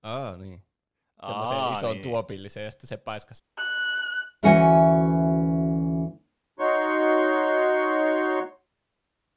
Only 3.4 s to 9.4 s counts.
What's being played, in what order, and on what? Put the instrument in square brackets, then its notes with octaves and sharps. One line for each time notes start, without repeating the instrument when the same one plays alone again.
[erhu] F#6
[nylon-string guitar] D2 E3 C#4 F#4 F#5 G#5
[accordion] D#4 F#4 C#5 C6 C#6